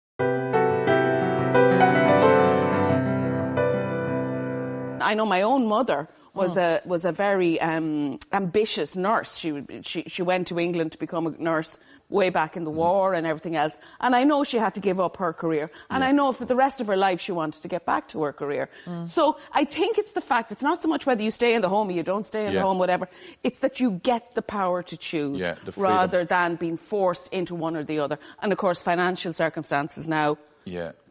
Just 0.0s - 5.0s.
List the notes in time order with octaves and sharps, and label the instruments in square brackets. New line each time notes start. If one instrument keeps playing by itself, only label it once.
[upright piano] C3 G4 B4
B3
F#3 F#4 A4
C3
C3 E4 G4
B3
F#3
C3
C4 G4 B4
F#3
F#5
D3
E5
G2 D5
C4 A4 C5
F#3
D3
G2
C3
G3
E3
C3
C3 B4 D5
G3
E3
C3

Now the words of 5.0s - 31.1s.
I know my own mother was a was a very um, ambitious nurse. She, she she went to England to become a nurse way back in the war and everything else. And I know she had to give up her career. And I know for the rest of her life she wanted to get back to her career. So I think it's the fact it's not so much whether you stay in the home or you don't stay in Yeah. the home, whatever. It's that you get the power to choose Yeah, rather than being forced into one or the other. And of course, financial circumstances now Yeah.